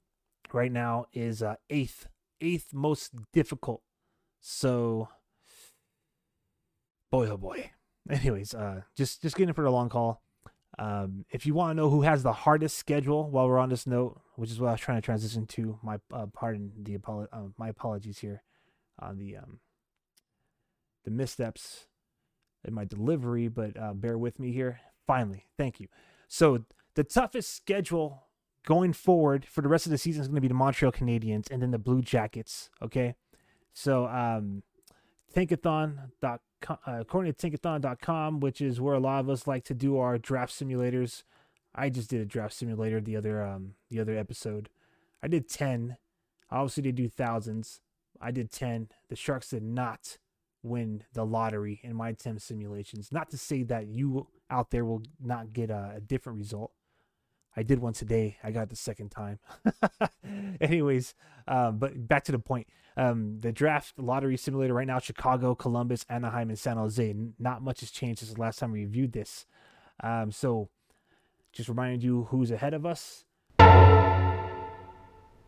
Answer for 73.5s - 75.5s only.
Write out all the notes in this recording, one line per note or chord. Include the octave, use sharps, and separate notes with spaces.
F#2 A4 A#4 E5 A5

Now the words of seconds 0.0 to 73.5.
right now is uh, eighth, eighth most difficult. So, boy, oh boy. Anyways, uh, just just getting for the long call. Um, if you want to know who has the hardest schedule, while we're on this note, which is what I was trying to transition to, my uh, pardon the apolo- uh, my apologies here on the um, the missteps in my delivery, but uh, bear with me here. Finally, thank you. So the toughest schedule going forward for the rest of the season is going to be the Montreal Canadiens and then the Blue Jackets. Okay, so um, Tankathon.com uh, according to Tankathon.com, which is where a lot of us like to do our draft simulators. I just did a draft simulator the other um the other episode. I did ten. Obviously, they do thousands. I did ten. The Sharks did not win the lottery in my ten simulations. Not to say that you out there will not get a, a different result. I did one today. I got the second time. Anyways, um, but back to the point. Um, the draft lottery simulator right now: Chicago, Columbus, Anaheim, and San Jose. Not much has changed since the last time we reviewed this. Um, so, just reminding you who's ahead of us,